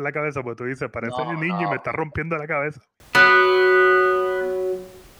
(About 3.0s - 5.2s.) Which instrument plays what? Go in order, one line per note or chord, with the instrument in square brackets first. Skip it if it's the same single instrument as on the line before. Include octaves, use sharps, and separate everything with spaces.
[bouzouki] F#3 [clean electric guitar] B3